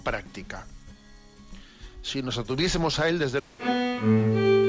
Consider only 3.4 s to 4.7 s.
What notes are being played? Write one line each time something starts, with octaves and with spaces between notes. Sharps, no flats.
B3
A2
G4